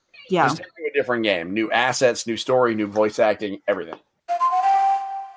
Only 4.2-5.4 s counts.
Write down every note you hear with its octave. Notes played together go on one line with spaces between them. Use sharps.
F5
C6
F#5
G5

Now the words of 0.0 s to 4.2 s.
Yeah, Just a different game. New assets, new story, new voice acting, everything.